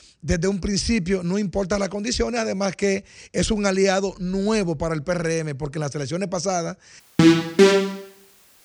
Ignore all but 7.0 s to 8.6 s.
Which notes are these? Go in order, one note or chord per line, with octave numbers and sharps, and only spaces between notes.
E3
G3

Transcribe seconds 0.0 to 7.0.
desde un principio, no importa las condiciones, además que es un aliado nuevo para el PRM, porque en las elecciones pasadas